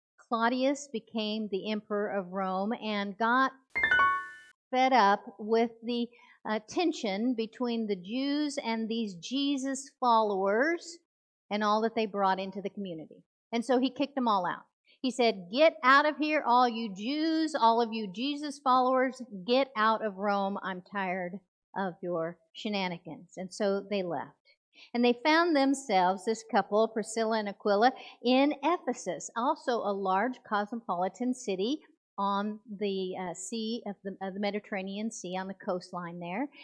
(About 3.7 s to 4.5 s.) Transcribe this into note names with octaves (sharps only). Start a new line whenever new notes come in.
C7
A6
F#6
C#6